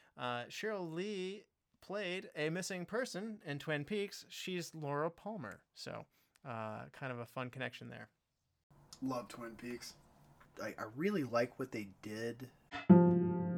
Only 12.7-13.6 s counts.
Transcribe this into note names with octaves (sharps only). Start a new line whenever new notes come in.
F3